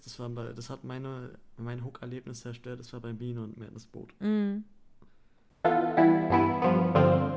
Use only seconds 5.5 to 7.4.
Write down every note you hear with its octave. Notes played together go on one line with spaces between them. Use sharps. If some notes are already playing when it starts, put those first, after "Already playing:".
E3 B3 F4 A4
E3 G3 B3 E4
G2 E3 B3 E4
G2 F3 B3
G2 D3 F3 C4 F4